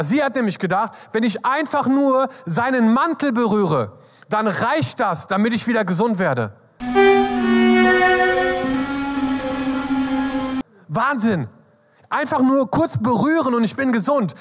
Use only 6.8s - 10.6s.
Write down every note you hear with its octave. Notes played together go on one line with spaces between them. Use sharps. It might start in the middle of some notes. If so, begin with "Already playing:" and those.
Already playing: B3
G4
A#3 F#4
B3
C4
C4
C#4
C4
C#4
C4
C#4
C4
C#4
C4
C#4
C4
C#4
C4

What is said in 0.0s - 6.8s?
Sie hat nämlich gedacht, wenn ich einfach nur seinen Mantel berühre, dann reicht das, damit ich wieder gesund werde.